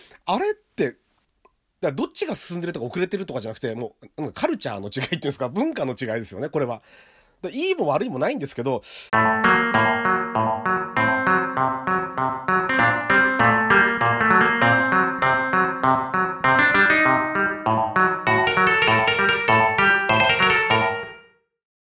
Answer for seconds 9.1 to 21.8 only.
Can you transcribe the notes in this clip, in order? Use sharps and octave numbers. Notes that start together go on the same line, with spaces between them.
A2 A3
F#3 A#3
A2 A#3
F#3
A2
F#3
A2 C4
F#3
C3
F#3
C3
F#3
C4
A#2 D4
G3 C4
A#2 A3
G3 A#3
A#2 A#3
A3
F#3
A#3
A#2 C4
F#3
C3 C4
F#3
C3
F#3
C3 C4
D4
G3 D4
D#4
C3
G3
A2
F#3
A2 F#4
A#4
F#3
A4
A#4
A2 A4
A#4
G3
A#4
A2 A4
G3 G4
A2 C5
C5
A#4
F#3 A#4
A4
A2 A#4